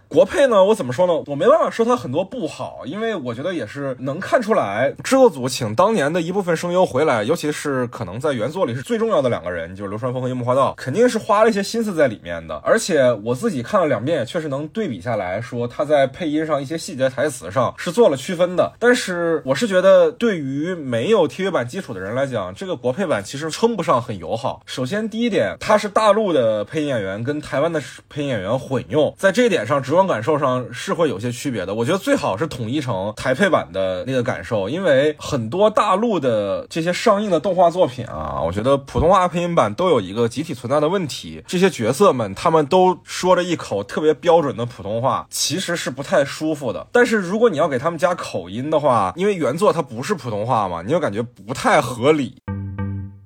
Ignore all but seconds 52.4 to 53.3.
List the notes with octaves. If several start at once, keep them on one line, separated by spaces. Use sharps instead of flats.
G2
G2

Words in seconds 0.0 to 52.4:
国配呢，我怎么说呢？我没办法说它很多不好，因为我觉得也是能看出来，制作组请当年的一部分声优回来，尤其是可能在原原作里是最重要的两个人，就是流川枫和樱木花道，肯定是花了一些心思在里面的。而且我自己看了两遍，也确实能对比下来说，他在配音上一些细节台词上是做了区分的。但是我是觉得，对于没有 TV 版基础的人来讲，这个国配版其实称不上很友好。首先第一点，他是大陆的配音演员跟台湾的配音演员混用，在这一点上直观感受上是会有些区别的。我觉得最好是统一成台配版的那个感受，因为很多大陆的这些上映的动画作品啊，我觉得普通话配音版都有一个集体存在的问题，这些角色们他们都说着一口特别标准的普通话，其实是不太舒服的。但是如果你要给他们加口音的话，因为原作它不是普通话嘛，你就感觉不太合理。